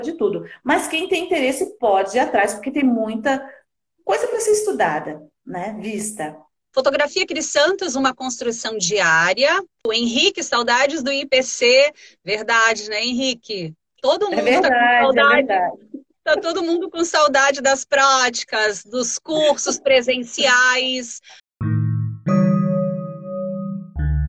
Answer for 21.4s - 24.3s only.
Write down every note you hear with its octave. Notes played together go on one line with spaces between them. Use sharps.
A2 D#3
D3 E3 G3 C#5 D#6
C#2 D3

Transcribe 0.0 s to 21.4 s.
de tudo. Mas quem tem interesse pode ir atrás, porque tem muita coisa para ser estudada, né? Vista. Fotografia Cris Santos, uma construção diária. O Henrique, saudades do IPC. Verdade, né, Henrique? Todo mundo é verdade, tá com saudade. É. Tá todo mundo com saudade das práticas, dos cursos presenciais.